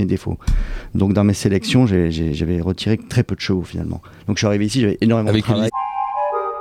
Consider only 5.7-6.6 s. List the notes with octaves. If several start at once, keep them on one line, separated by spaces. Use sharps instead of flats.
G5 G#5 A#5 C6
D5 G#5 B5
G4 G#4 A#4 D#6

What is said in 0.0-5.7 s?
défaut. Donc, dans mes sélections, j'avais retiré très peu de chevaux finalement. Donc, je suis arrivé ici, j'avais énormément Avec de une travail.